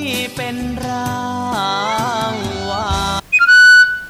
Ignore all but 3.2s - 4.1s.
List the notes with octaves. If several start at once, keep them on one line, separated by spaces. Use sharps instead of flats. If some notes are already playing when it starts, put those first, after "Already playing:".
D#7
F6
F#6